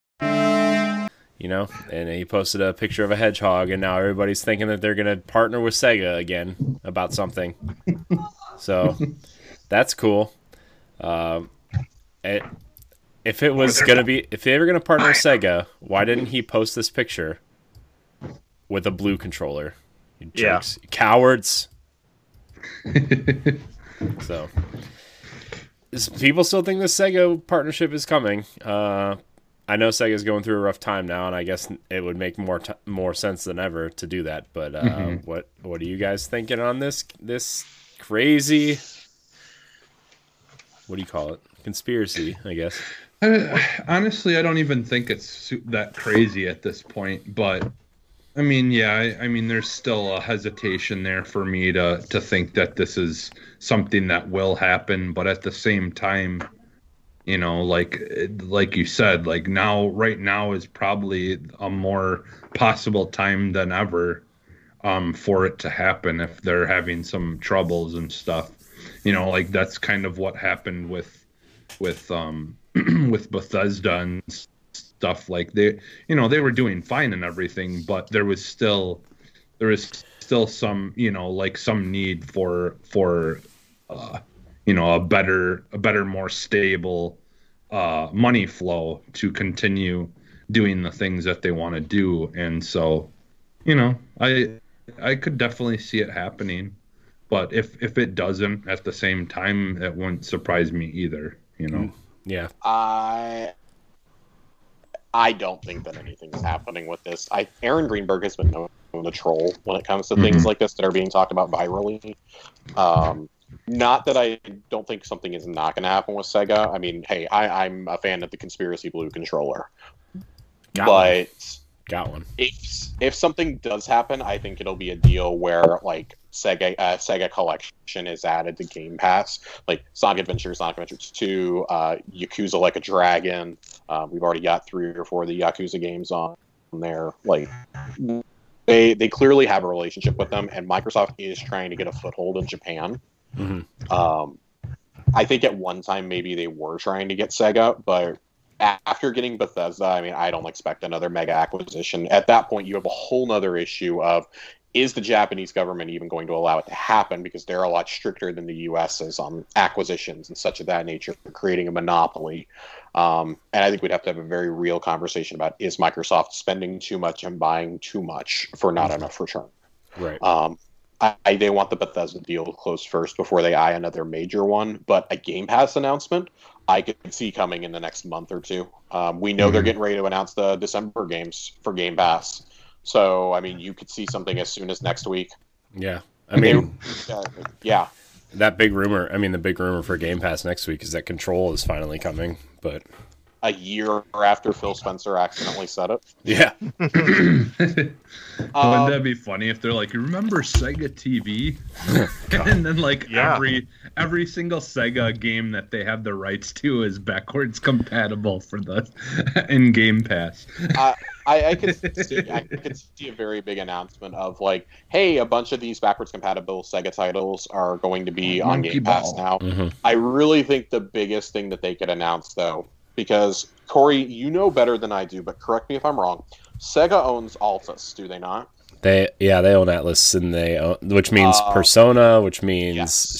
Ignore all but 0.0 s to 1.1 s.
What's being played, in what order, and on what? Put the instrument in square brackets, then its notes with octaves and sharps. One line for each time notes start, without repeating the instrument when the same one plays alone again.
[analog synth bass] D3 [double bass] G#3 [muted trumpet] C4 [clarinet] E5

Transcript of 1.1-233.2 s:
You know, and he posted a picture of a hedgehog, and now everybody's thinking that they're gonna partner with Sega again about something. So that's cool. Um, it, if it was gonna be, if they were gonna partner with Sega, why didn't he post this picture with a blue controller? You Yeah. jerks, You cowards. so, is- people still think the Sega partnership is coming. Uh, I know Sega's going through a rough time now, and I guess it would make more t- more sense than ever to do that. But uh, Mhm. what what are you guys thinking on this this crazy? What do you call it? Conspiracy, I guess. I, honestly, I don't even think it's that crazy at this point. But I mean, yeah, I, I mean, there's still a hesitation there for me to to think that this is something that will happen. But at the same time, you know, like like you said, like now, right now is probably a more possible time than ever um, for it to happen if they're having some troubles and stuff. You know, like that's kind of what happened with with um with Bethesda and stuff like they you know they were doing fine and everything but there was still there was still some you know like some need for for uh you know a better a better more stable uh, money flow to continue doing the things that they want to do. And so, you know, I I could definitely see it happening. But if if it doesn't at the same time, it wouldn't surprise me either. You know. Yeah. I I don't think that anything's happening with this. I Aaron Greenberg has been known to troll when it comes to things Mhm. like this that are being talked about virally. Um, not that I don't think something is not going to happen with Sega. I mean, hey, I, I'm a fan of the Conspiracy Blue controller, Got but Got one. if if something does happen, I think it'll be a deal where like Sega uh, Sega Collection is added to Game Pass, like Sonic Adventure, Sonic Adventure Two, uh, Yakuza Like a Dragon. Uh, we've already got three or four of the Yakuza games on there. Like they they clearly have a relationship with them, and Microsoft is trying to get a foothold in Japan. hmm Um, I think at one time maybe they were trying to get Sega, but after getting Bethesda, I mean, I don't expect another mega acquisition. At that point, you have a whole nother issue of is the Japanese government even going to allow it to happen because they're a lot stricter than the U.S. is on acquisitions and such of that nature, creating a monopoly. Um, and I think we'd have to have a very real conversation about is Microsoft spending too much and buying too much for not enough return. Right. Um, I, I they want the Bethesda deal to close first before they eye another major one. But a Game Pass announcement, I could see coming in the next month or two. Um, we know they're Mhm. getting ready to announce the December games for Game Pass. So I mean, you could see something as soon as next week. Yeah. I mean, Uh, yeah, that big rumor. I mean, the big rumor for Game Pass next week is that Control is finally coming. But a year after Phil Spencer accidentally said it. yeah, Wouldn't Um, that be funny if they're like, remember Sega TV? and then like Yeah. every every single Sega game that they have the rights to is backwards compatible for the in Game Pass. I, I could see, I could see a very big announcement of like, hey, a bunch of these backwards compatible Sega titles are going to be on Monkey Game Pass Ball. now. Mhm. I really think the biggest thing that they could announce, though, because Corey, you know better than I do, but correct me if I'm wrong. Sega owns Atlus, do they not? they yeah they own Atlus and they own, which means Uh, Persona, which means yes.